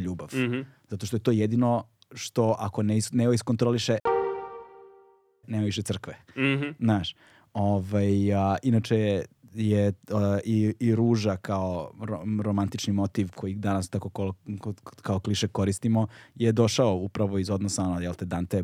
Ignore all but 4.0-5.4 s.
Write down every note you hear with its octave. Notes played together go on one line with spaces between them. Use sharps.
G4 A#4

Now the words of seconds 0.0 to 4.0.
ljubav. Mhm. Zato što je to jedino što ako ne, is, ne iskontroliše,